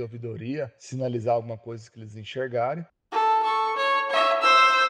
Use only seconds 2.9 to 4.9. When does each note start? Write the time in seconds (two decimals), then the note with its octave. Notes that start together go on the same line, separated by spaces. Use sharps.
3.12 A4
3.43 A4 C#6
3.76 C#5
4.10 C#5 E5
4.42 C5 E6